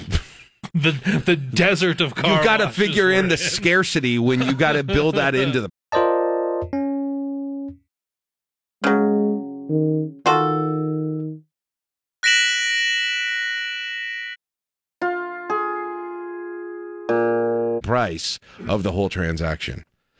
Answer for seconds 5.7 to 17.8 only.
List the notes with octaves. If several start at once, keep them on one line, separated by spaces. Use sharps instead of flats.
F4 A#4 C5 D5 D#5 A5
C#4
C#3 F#3 G#3
D#3
D#3 F4 F#4 A4
F#6 A#6 B6 D7 E7 F#7
F4
G#4
A#2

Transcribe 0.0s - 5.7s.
The the desert of car. You've got to figure in the scarcity when you got to build that into the